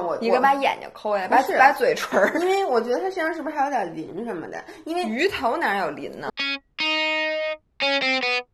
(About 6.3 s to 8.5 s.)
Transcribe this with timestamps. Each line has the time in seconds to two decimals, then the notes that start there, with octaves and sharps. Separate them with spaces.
6.39 C#4
6.80 D#4
7.82 C#4
8.02 C4
8.23 B3